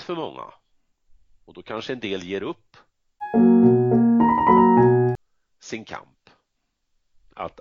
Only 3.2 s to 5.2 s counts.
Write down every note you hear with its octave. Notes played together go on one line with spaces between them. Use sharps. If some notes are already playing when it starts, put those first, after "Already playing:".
Already playing: G#5
F#3 A#3
B2
A#3
D#3 A#5
B5
A#5
F#3 A#3 B5
A#5
B2 G#5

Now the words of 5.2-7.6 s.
sin kamp att,